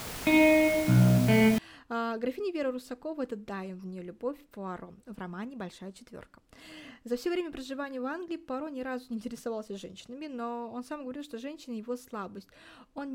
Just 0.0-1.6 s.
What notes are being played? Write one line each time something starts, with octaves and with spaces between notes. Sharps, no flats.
D#4
B1
A3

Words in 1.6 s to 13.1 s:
А, графиня Вера Русакова– это даем в нее любовь Пуаро в романе «Большая четверка». За все время проживания в Англии Пуаро ни разу не интересовался женщинами, но он сам говорил, что женщина– его слабость. Он